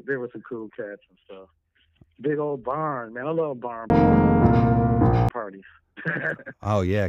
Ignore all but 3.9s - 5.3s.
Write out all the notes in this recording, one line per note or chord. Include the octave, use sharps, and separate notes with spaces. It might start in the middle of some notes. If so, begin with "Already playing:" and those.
Already playing: F1 F2 D#3 A#3
G#3
A#3
C2 A#2
A#1
A#2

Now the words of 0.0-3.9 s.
there were some cool cats and stuff. Big old barn, man. I love barn